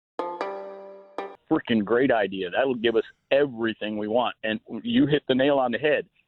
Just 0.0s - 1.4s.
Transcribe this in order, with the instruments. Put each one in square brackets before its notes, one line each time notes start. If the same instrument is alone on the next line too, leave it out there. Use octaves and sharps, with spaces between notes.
[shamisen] F3
G3
G3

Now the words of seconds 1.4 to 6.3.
freaking great idea. That'll give us everything we want." And you hit the nail on the head.